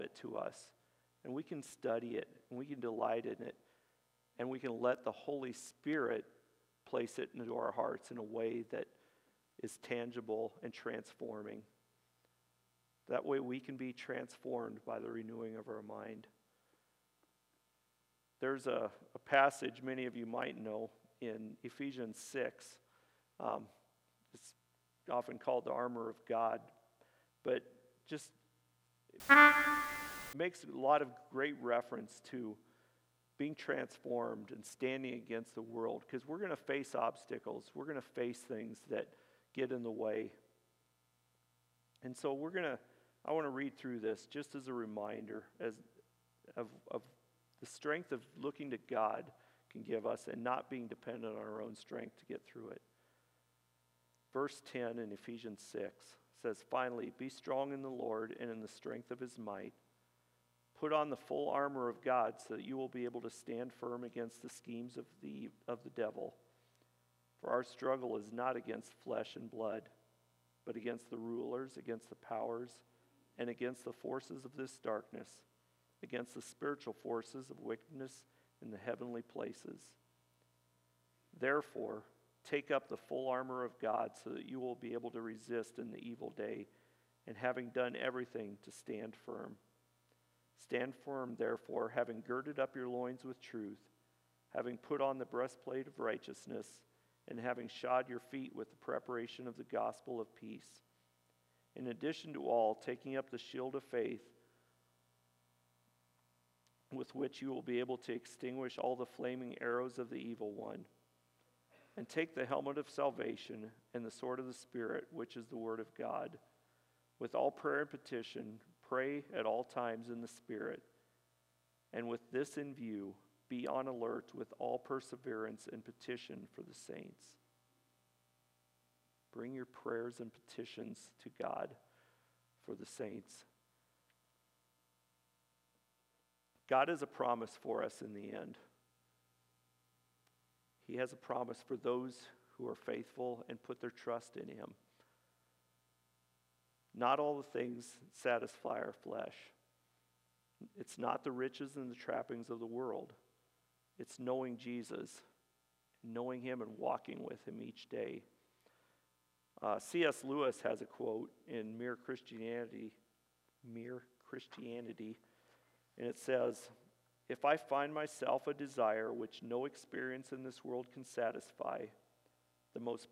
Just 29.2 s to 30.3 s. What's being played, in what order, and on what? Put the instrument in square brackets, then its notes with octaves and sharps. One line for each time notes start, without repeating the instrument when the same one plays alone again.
[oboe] C#4
D4